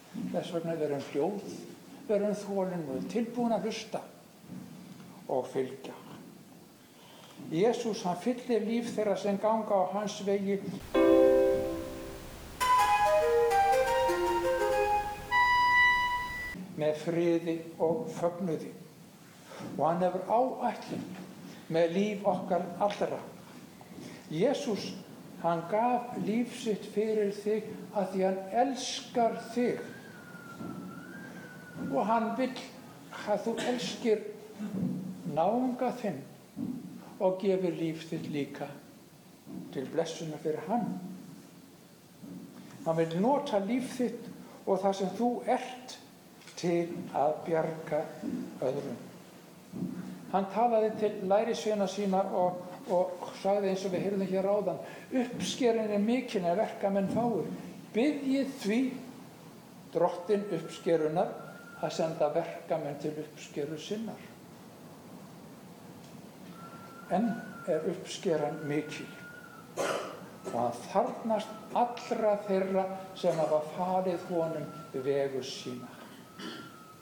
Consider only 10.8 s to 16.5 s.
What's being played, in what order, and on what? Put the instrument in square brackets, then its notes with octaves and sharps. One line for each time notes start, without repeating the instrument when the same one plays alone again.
[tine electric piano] C4 E4 G4 C5 D5
[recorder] B5
G#5
D#5
A#4
G5
C5
A#5
F4
A#5
C5
G#4
G#5
[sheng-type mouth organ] B5